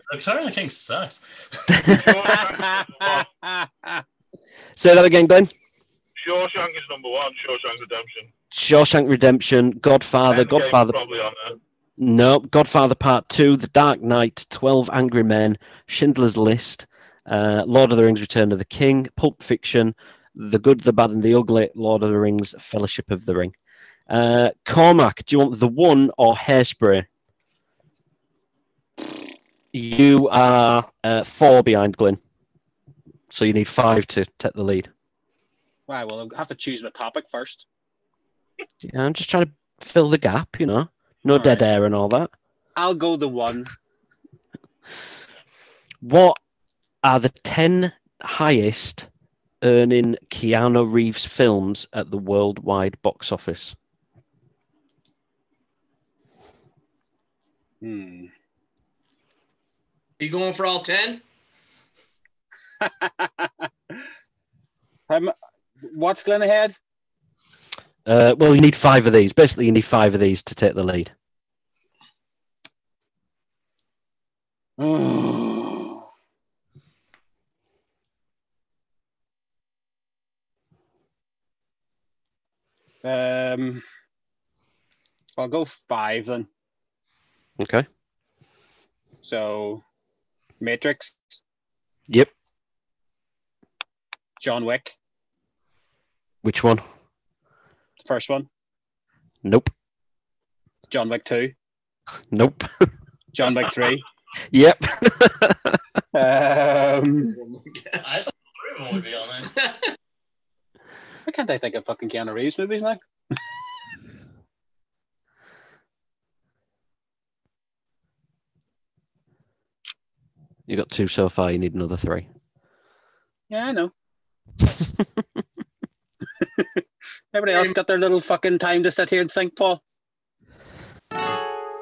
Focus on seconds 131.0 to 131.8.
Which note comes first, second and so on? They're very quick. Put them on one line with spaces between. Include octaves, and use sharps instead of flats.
A4 F#4 F#5 C#5 G#4